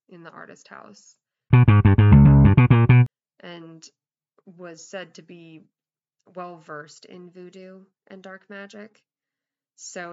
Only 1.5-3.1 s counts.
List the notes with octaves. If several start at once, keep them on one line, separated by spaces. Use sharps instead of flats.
B2
G#2
G2
G#2
C#2
C#2
G2
B2
A#2
B2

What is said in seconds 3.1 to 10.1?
and was said to be well versed in voodoo and dark magic. So